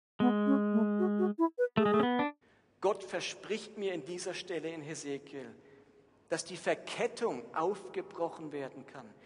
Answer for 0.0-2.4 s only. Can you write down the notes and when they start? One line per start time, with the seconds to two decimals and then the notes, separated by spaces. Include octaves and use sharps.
0.20 G#3 B3
0.46 C#4
0.73 A3
0.99 F#4
1.19 F#4
1.38 E4
1.58 B4
1.77 A3 G#4
1.86 G#3
1.94 A3
2.00 C#4
2.03 B3
2.19 D4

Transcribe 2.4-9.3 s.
Gott verspricht mir in dieser Stelle in Hesekiel, dass die Verkettung aufgebrochen werden kann.